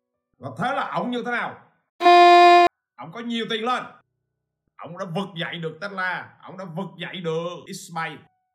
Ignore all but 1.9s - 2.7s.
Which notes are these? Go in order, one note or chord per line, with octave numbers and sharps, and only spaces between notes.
F4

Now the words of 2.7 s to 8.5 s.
Ổng có nhiều tiền lên. Ổng đã vực dậy được Tesla ổng đã vực dậy được Xpay